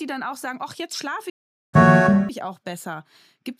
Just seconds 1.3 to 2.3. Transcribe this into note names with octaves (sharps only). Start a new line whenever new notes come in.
D#3 F3 A3 A#3 F#4 C#5
G3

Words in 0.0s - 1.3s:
dann auch sagen, ach, jetzt schlafe